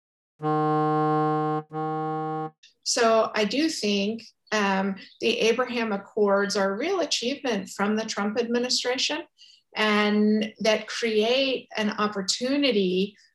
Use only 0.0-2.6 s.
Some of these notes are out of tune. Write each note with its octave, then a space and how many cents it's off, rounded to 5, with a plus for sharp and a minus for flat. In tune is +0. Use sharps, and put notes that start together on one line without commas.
D#3 -25
D#3 +5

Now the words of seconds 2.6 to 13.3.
So I do think um, the Abraham Accords are a real achievement from the Trump administration and that create an opportunity